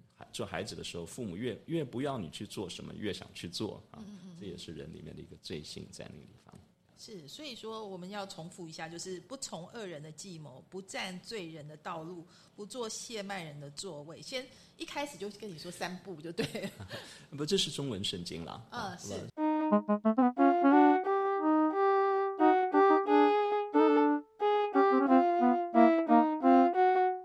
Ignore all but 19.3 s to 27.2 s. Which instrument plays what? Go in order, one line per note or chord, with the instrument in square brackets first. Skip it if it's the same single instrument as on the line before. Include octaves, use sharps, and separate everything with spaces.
[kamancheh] D#4
[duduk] G#3
G#3
A3
C4
B3
[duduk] C#4 [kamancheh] F4
[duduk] C#4
[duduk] D4 [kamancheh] F#4
[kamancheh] G4
[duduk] D#4
[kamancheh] G4
[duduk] D#4 [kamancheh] F#4
[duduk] D4 [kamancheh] G4
[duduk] D#4
[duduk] D4 [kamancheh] G#4
[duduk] D4 [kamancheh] A4
[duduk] D#4
D4
[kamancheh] G#4
[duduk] C#4 [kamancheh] G4
[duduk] C4
C#4
[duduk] C4 [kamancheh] F4
[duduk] B3
[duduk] A#3 [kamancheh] E4
[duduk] A#3 [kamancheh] D#4
[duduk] C4 [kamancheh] F4
[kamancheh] F#4